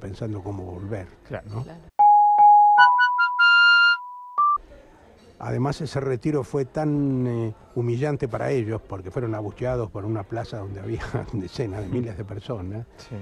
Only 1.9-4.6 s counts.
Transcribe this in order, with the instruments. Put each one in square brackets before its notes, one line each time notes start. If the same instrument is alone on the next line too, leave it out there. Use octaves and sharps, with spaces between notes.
[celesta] G#5
G#5
[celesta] B5 [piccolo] F#6
[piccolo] F#6
F6
F6
[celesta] D6